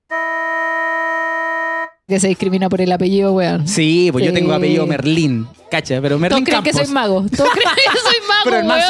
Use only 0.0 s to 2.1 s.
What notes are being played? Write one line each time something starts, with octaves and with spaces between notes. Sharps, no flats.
E4 D#5